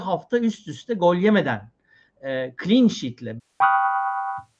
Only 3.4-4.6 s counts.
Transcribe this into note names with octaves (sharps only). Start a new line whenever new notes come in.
G5 B5 C#6 D#6 F6 F#6